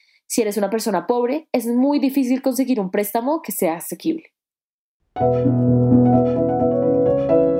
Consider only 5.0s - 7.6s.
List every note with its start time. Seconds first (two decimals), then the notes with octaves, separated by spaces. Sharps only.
5.16 F#5
5.20 E1 B4 E5
5.44 E2 B2 B3
5.67 E1
5.90 E2 B2 B3
6.05 F#5
6.13 E2 B4 E5
6.36 C#3 E3 B4 E5
6.49 F#5
6.59 E2 B4 E5
6.71 C#5
6.82 C#3 E3 B4
6.94 B4
7.05 C#2 C#5
7.29 C#3 E3 C#4 B4 E5